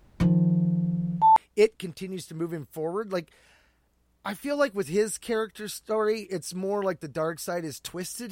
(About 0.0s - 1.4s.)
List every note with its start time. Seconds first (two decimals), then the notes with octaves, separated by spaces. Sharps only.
0.20 D#3 F3
1.22 A5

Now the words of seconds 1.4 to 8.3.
it continues to move him forward. Like I feel like with his character story, it's more like the dark side has twisted